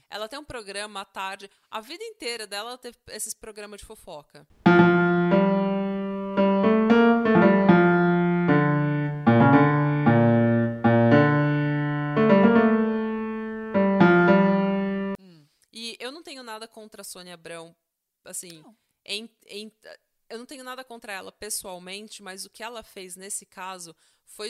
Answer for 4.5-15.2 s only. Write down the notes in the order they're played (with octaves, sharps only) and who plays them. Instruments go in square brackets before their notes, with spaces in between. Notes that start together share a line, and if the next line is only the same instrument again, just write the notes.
[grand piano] F3
F3
G3
G3
A3
A#3
A3
F3
G3
F3
D3
A#2
C#3
D3
A#2
A#2
D3
A3
G3
A#3
A3
G3
F3
G3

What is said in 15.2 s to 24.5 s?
Hum. E eu não tenho nada contra a Sônia Abrão, assim. Em- em- eu não tenho nada contra ela pessoalmente, mas o que ela fez nesse caso foi